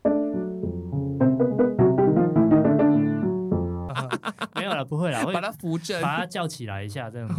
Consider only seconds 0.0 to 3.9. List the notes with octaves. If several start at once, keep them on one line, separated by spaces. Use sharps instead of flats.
A3 D4 D5
F#3
F2
C#3
C3 C4 C5
B3 B4
G#3
B3 B4
C3 F#3 F#4
G3 G4
D#3
F3 F4
A2 E3 E4
D#3 D#4
D3 A3 D4
D3 D4
A2
F#3
F2